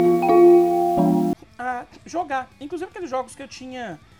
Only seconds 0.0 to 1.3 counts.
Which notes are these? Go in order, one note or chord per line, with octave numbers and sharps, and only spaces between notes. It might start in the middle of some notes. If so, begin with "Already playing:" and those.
Already playing: F3 B3 F4 F5
G5
F4 F5
F3 G#3 B3 D4